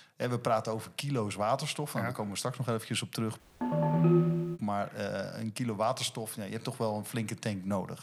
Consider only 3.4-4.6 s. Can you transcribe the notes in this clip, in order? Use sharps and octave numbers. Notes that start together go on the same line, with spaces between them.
B3
D#3
B3
E3
F4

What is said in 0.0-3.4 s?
en we praten over kilo's waterstof. Nou, Ja. Daar komen we straks nog eventjes op terug.